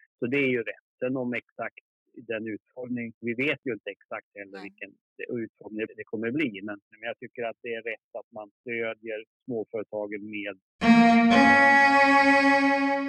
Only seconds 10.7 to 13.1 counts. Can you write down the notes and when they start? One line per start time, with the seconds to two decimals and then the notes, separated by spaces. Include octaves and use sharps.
10.81 A#3
11.30 C#4